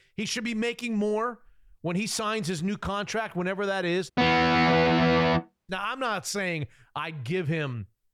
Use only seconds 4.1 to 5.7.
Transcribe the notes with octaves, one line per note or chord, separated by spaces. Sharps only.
E3 B3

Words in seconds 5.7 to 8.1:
Now, I'm not saying I'd give him